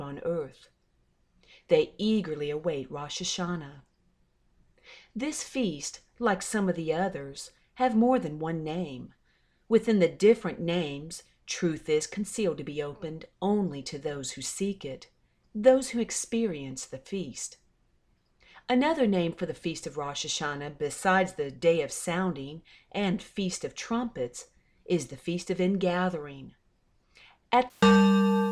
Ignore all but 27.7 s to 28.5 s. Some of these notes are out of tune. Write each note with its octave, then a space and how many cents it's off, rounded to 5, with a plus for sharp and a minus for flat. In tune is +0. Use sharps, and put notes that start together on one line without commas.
G3 +0 A#4 -10 A5 -5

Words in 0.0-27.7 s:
on earth. They eagerly await Rosh Hashanah. This feast, like some of the others, have more than one name. Within the different names, Truth is concealed to be opened only to those who seek it, those who experience the feast. Another name for the Feast of Rosh Hashanah, besides the Day of Sounding and Feast of Trumpets, is the Feast of Ingathering. At